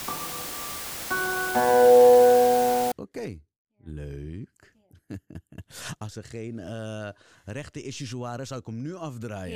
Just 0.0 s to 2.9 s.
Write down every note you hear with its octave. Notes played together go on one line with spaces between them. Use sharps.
D6
F#4
B2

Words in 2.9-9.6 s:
Oké. Leuk. Als er geen eh rechte issues waren, zou ik hem nu afdraaien.